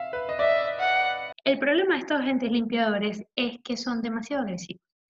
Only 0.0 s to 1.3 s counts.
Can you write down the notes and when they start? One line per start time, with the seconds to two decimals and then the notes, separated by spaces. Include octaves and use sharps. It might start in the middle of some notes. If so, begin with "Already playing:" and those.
Already playing: E5 F5
0.13 B4
0.29 D#5
0.39 D5 E5
0.79 F#5